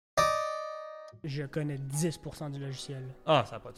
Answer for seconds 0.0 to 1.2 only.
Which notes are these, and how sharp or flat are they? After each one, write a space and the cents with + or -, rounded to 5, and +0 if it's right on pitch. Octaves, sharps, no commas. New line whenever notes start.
D#4 +0 D5 +0